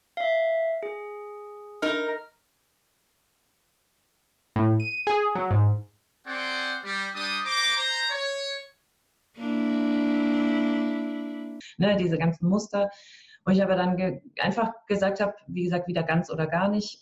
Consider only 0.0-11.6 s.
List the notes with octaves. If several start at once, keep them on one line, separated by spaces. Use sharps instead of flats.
E5 F5
G#4
D#4 A#4 F6
A2
D#7
G#4
F#3
G#2
C4 G#4 C5 D5 F#5
G3
G3 D4 G4 D#6
C5 A#5 D6
C5 A#5
C#5
A#3 D4 E4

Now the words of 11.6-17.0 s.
ne, diese ganzen Muster. Wo ich aber dann ge einfach gesagt habe, wie gesagt, wieder ganz oder gar nicht,